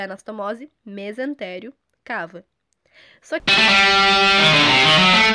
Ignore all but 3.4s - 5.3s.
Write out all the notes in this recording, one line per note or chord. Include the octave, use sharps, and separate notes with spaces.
G3
A3
G3
D#3
D3
A#2
C3
D#3
F#3
A3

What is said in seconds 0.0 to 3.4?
anastomose mesentério cava. Só